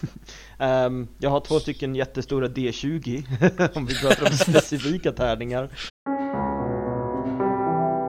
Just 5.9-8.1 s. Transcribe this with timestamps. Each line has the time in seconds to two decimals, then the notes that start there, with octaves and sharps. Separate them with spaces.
6.06 C#4
6.33 C#2
6.59 B2
6.86 B2
7.13 C3
7.40 G3
7.66 E3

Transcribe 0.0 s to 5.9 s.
Um, jag har två stycken jättestora D20 om vi pratar om specifika tärningar.